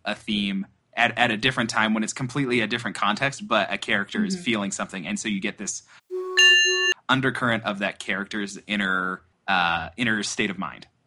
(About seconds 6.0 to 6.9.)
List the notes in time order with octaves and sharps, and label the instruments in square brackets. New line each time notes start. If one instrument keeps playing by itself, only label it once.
[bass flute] F#4
[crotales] A6 F7
[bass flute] F#4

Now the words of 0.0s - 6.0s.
a theme at, at a different time when it's completely a different context, but a character is feeling something, and so you get this